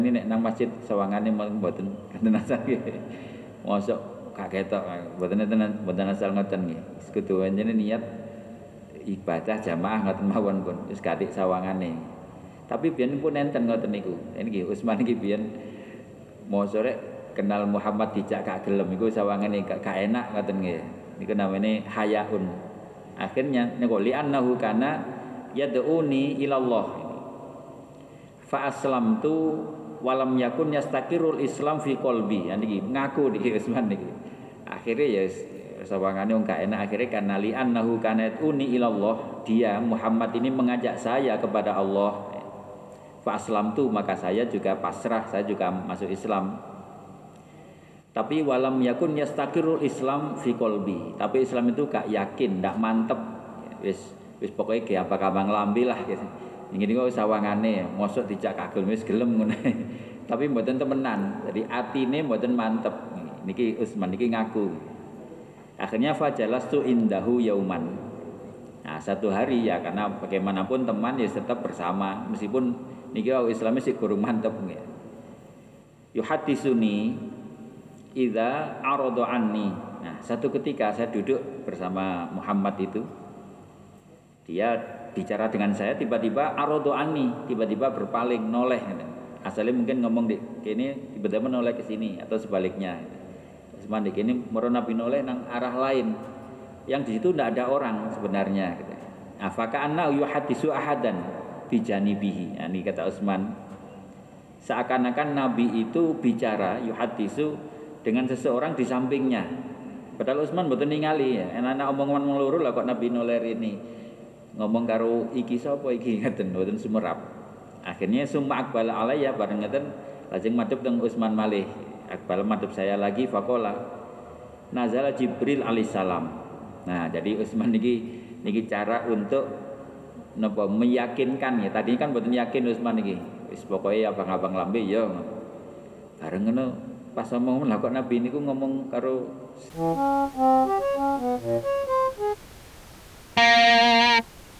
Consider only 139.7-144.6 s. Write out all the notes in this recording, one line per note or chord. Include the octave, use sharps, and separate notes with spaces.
E3
C#4
C4
G4
C#5
C#4
B3
A#2
C#5
C5
G#4
A#3